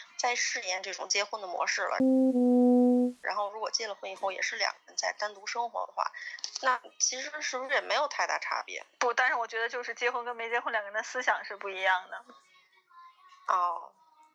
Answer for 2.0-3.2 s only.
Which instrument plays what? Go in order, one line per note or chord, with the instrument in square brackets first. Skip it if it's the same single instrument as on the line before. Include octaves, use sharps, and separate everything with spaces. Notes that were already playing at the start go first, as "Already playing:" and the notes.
Already playing: [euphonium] C4
B3